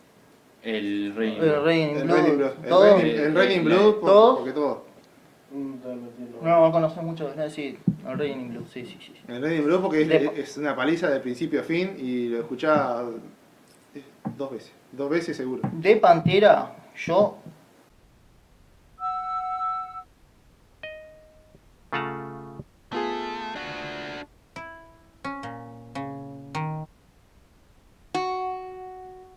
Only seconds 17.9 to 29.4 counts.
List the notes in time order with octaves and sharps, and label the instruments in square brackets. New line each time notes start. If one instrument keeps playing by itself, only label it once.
[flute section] F#5 E6
[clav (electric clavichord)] D#5
C#3 A3 F4 F#5 A5 A#5
[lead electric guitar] A3 [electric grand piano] B3 F4 G#4
[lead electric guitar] D4 F#4
[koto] E4
C#4
A#2
C#3
D#3
[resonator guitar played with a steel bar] F#4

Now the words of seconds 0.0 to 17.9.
El Raining El Blood, Raining Blood. El todo. Raining- todo. porque todo. No. No, no conoces mucho, no, sí, el Raining Blue, sí, sí, sí. El Raining Blood porque es, es una paliza de principio a fin y lo escuchás eh, dos veces. Dos veces seguro. De Pantera, yo,